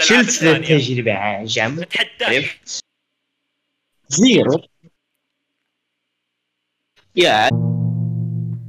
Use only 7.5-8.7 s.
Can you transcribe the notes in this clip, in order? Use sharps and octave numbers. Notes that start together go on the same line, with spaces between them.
A#2 E3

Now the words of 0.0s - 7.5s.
الألعاب الثانية. التجربة عن جنب اتحداك زيرو. يا